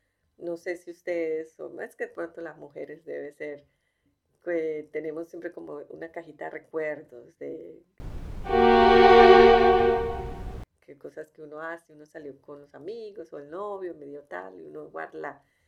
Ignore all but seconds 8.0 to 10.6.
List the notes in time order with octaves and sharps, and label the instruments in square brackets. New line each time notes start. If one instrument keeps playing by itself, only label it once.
[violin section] A#3 F#4 G4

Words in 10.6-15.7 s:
que cosas que uno hace, uno salió con los amigos o el novio, medio tal, y uno guarda la,